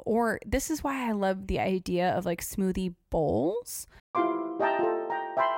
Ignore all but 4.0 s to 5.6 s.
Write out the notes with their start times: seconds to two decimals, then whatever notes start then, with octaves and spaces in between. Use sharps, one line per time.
4.15 E4 F4 G4 F5 C6 D6
4.60 G4 D#5 E5 G5 A5 A#5
4.79 F4 A4
5.10 G5 A#5
5.37 E5 G5 A5 B5 C6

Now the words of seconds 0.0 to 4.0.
Or this is why I love the idea of like smoothie bowls.